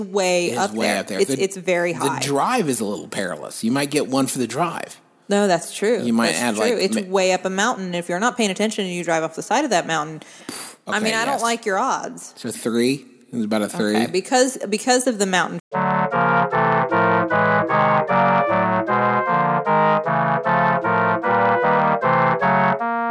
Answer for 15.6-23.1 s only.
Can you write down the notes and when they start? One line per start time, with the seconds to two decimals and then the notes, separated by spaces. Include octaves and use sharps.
15.73 D3 F#3 A3
16.11 C#3 F3 A#3 A#4
16.51 C3 E3 A3 A4
16.90 A2 F3 A3 A#4
17.30 A2 E3 G#3 B4
17.69 C3 D#3 G#3 C#5
18.08 C#3 F#3 A#3 D5
18.48 A2 F#3 A3
18.87 B2 G#3 C5
19.26 D3 F3 A#3
19.66 D#3 G#3 A#4
20.05 C#3 E3 A3
20.45 C#3 F3 A3 A4
20.83 A2 F3 A3 A#4
21.22 A#2 G3 A#3 B4
21.62 D#3 G3 A#3
22.02 C3 E3 A3 C5
22.41 C#3 F#3 A3 C#5
22.80 A#3